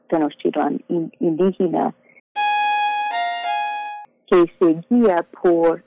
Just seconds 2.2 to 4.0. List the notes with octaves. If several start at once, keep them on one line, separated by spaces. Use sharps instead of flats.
G#5
F5 A#5
G#5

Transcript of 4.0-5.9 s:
que seguía por